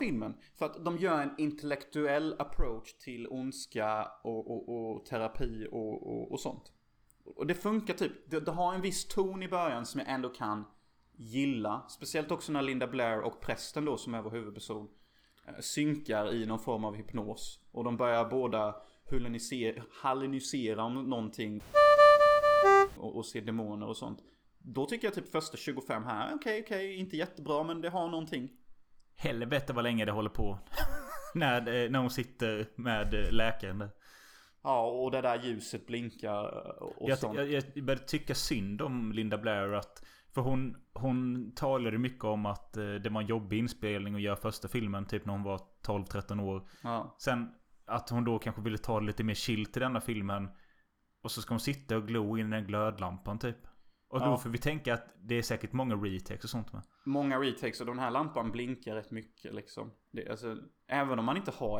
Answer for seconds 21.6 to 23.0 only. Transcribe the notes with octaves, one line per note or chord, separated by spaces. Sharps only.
D5
D5
D5
D5
G4